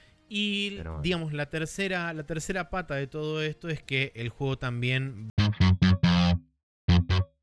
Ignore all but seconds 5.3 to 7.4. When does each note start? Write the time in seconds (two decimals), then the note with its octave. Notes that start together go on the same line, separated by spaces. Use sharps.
5.38 G#2
5.61 F#2
5.82 F#2
6.04 F2
6.89 F2
7.10 F#2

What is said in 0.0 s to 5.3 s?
Y digamos, la tercera, la tercera pata de todo esto es que el juego también